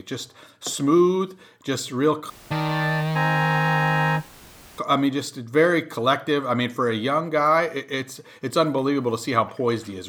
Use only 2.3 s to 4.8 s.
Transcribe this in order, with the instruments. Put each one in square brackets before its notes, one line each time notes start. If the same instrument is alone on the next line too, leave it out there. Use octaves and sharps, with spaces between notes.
[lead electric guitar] D#3 [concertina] D5 A5
[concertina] C4 G#5 A#5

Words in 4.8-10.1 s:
I mean, just very collective. I mean, for a young guy, it's it's unbelievable to see how poised he is